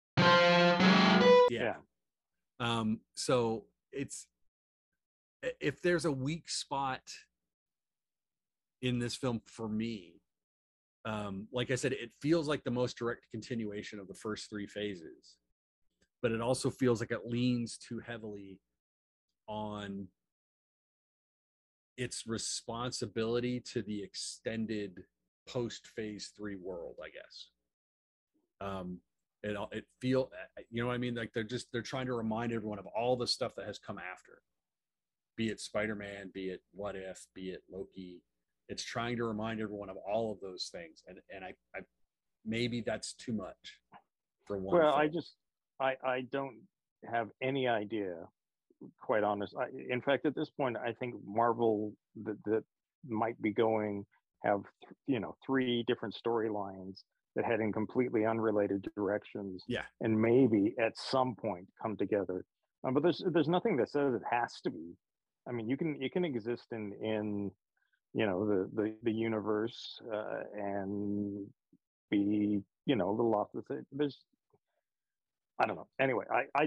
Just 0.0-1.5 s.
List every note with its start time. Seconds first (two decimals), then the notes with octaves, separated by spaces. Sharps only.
0.19 F3 C5
0.80 F#3 G#3
1.21 B4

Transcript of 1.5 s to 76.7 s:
yeah. yeah. Um. So it's if there's a weak spot in this film for me, um, like I said, it feels like the most direct continuation of the first three phases but it also feels like it leans too heavily on its responsibility to the extended post phase three world, I guess. Um, it it feel you know what I mean like they're just they're trying to remind everyone of all the stuff that has come after, be it Spider Man, be it What If, be it Loki. It's trying to remind everyone of all of those things, and and I, I maybe that's too much for one. Well, film. I just I I don't have any idea. Quite honest. I, in fact, at this point, I think Marvel that that might be going have you know three different storylines that head in completely unrelated directions. Yeah, and maybe at some point come together. Um, but there's there's nothing that says it has to be. I mean, you can it can exist in in you know the the the universe uh, and be you know a little off the there's I don't know. Anyway, I, I